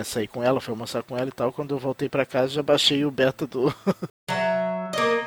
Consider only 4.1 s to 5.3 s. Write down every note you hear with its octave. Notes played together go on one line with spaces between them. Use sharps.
F#3 E5
A#3 D#5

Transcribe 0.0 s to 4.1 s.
Saí com ela, fui almoçar com ela e tal. Quando eu voltei para casa, já baixei o beta do,